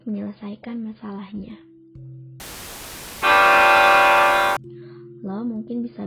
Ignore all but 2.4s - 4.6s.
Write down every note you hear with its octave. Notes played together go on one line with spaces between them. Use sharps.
G2 A3 C#4 D4 F4 G4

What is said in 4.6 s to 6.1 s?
lo mungkin bisa